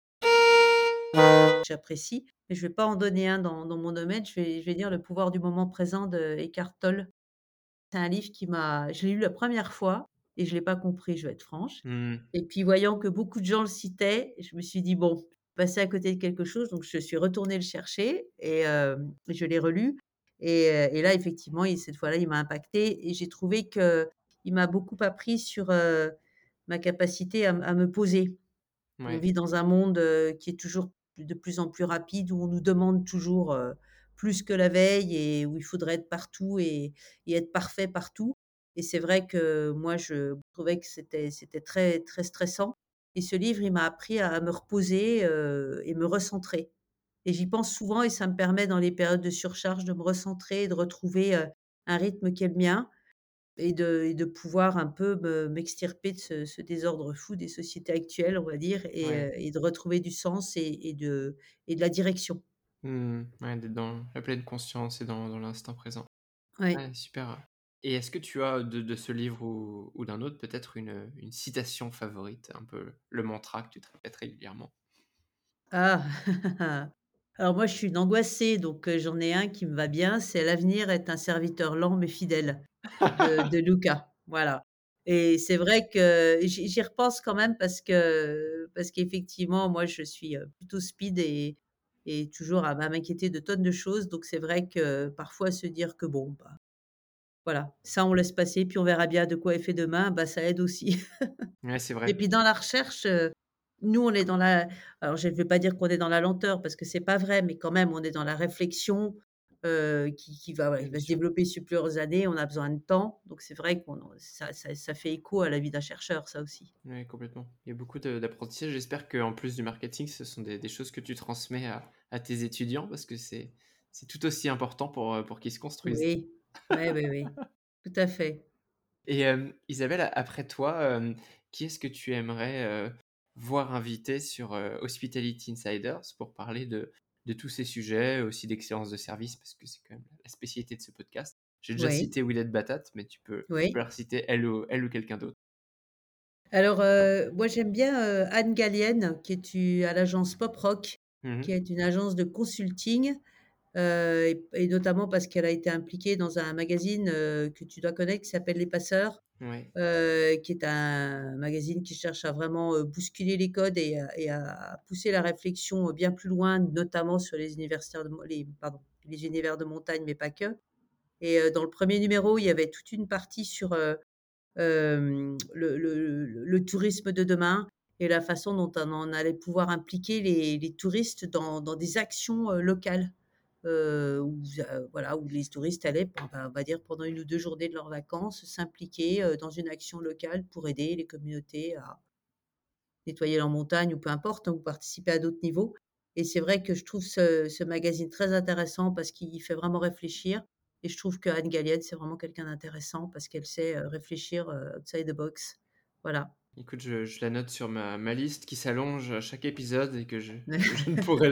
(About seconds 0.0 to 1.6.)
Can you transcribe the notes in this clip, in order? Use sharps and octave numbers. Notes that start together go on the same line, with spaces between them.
A#4
D#3 B4